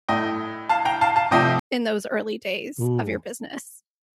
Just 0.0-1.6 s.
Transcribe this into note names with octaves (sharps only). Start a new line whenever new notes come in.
A2 A3 D#5 G5
F5 A5
G5 A#5
F5 A5
F5 A5
C3 F3 A3 D#5 G5